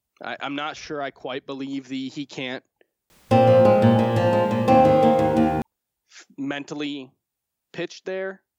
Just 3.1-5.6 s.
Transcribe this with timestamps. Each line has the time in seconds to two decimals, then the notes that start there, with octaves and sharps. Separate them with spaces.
3.31 A#2 C4
3.47 F3
3.65 G#3
3.82 A#2
3.99 A#2
4.16 F3
4.33 G#3
4.51 A#2
4.68 D#2 C4
4.85 D#3
5.03 A#3
5.19 D#2
5.37 D#2